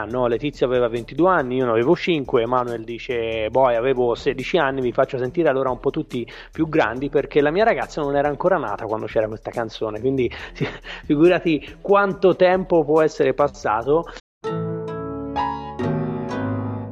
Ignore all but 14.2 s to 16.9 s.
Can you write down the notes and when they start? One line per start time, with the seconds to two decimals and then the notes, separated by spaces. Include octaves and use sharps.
14.44 A2 E3 A4 A#5
14.88 D2 C#4 E4
15.36 G#5 A#5 B5
15.79 A1 B2 D#3 A#5
16.29 G#2 A#3 C4 D#4 B4 C#5